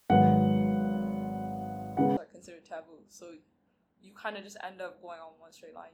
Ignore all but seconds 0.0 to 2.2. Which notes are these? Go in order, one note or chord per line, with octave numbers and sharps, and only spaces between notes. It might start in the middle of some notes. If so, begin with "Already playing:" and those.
G#1 G#2 F#3 B3 F#5
C#3 G#3 B3 F#5